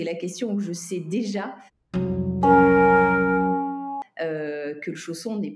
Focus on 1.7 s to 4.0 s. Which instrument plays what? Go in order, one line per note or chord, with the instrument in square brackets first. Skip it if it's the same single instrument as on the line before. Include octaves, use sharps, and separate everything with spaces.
[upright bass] C2 F2 [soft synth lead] F#3
[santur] C#4 [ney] A#4